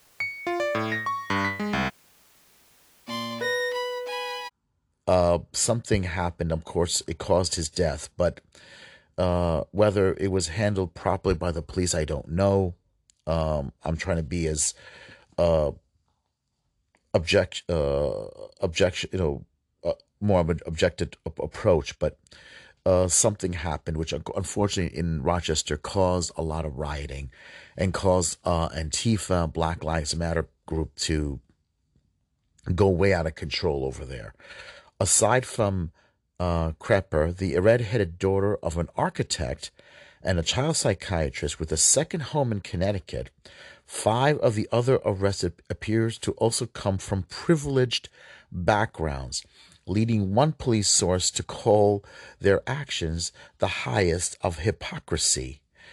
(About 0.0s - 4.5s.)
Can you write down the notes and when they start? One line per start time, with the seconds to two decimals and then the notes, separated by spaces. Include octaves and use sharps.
0.20 C#7
0.47 F4
0.60 D5
0.75 A2
0.92 A#6
1.06 C#6
1.30 G2
1.45 B6
1.60 G#3
1.73 C2
3.08 A#2 D5 C6
3.41 B4 A#6
3.74 B5
4.06 G#5 B5